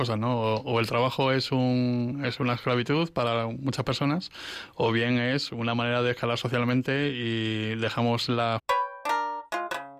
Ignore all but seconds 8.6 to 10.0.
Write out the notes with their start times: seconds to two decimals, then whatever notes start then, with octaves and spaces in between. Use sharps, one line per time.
8.69 B4 C#5 G5
9.05 D4 A#4
9.52 G#3 F4
9.71 C#3 F#3